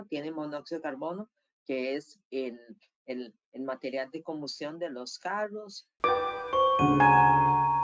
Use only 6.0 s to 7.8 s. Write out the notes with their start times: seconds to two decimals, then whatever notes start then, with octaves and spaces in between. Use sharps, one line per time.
6.04 B4 G5 D6
6.53 C5 C#6
6.79 D2 C#3 D#7
7.00 G#5 A#5